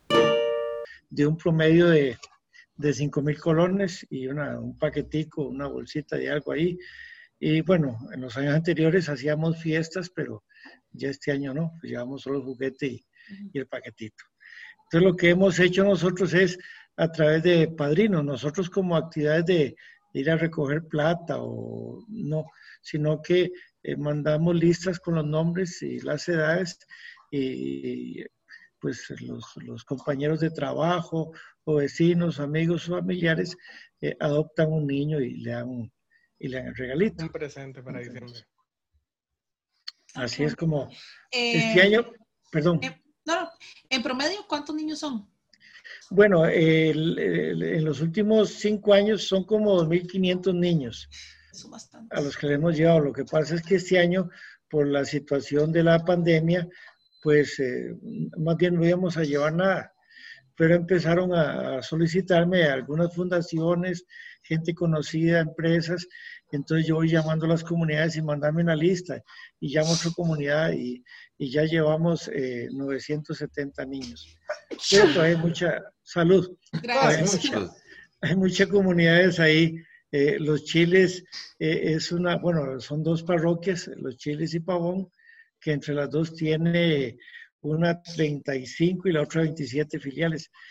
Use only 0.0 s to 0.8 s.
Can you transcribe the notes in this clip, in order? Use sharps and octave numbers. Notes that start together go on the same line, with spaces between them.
A#4 D5